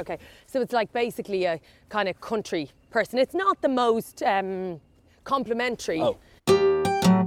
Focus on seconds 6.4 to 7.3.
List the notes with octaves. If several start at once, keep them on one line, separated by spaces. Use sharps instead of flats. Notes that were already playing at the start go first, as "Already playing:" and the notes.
D#2 G4
G5
A2 F#3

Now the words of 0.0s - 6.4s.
Okay, so it's like basically a kind of country person. It's not the most um, complimentary. Oh,